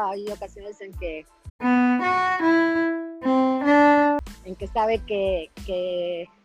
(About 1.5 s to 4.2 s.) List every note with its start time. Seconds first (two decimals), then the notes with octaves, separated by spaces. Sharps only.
1.62 B3
2.03 F#4
2.43 E4
3.24 C4
3.64 D4